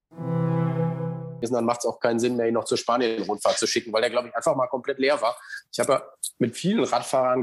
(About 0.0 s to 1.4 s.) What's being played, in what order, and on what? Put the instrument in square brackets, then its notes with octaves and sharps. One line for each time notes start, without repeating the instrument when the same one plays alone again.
[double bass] C3 E3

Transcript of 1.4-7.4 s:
dann macht es auch keinen Sinn mehr, ihn noch zur Spanien-Rundfahrt zu schicken, weil der, glaube ich, einfach mal komplett leer war. Ich habe ja mit vielen Radfahrern